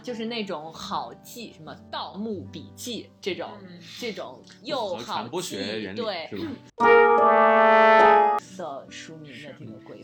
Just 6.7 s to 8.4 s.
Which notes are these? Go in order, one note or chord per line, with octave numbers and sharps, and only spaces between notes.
A#3 G#4 A#4
A3 D5
G#4 G#5 A#5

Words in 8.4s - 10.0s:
的书名的这个规范。